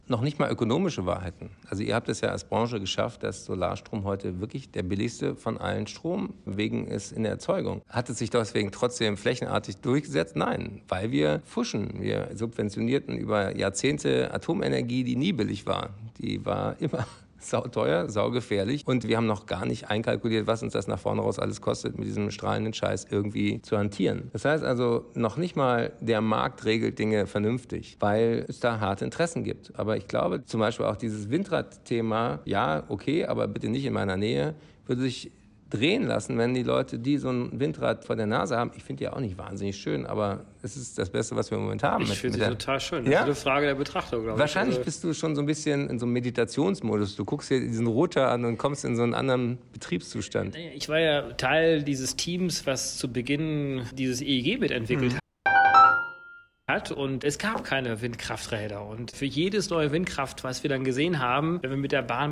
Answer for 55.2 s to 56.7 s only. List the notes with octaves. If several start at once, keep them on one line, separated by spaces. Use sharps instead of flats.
G5
F#6
G5
E6
F6